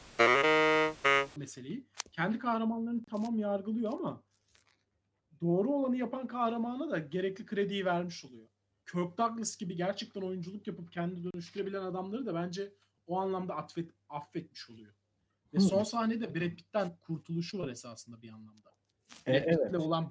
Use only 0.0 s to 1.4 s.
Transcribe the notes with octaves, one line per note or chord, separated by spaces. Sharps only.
A#2
B2
C#3
D#3
C#3